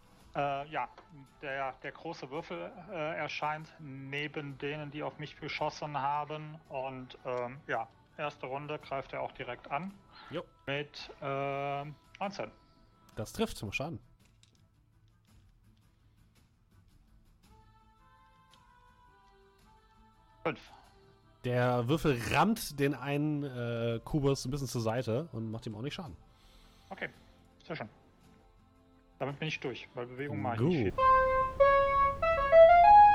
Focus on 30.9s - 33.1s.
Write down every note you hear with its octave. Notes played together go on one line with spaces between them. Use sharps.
C5
C#5
E5
C#5
E5
F5
G#5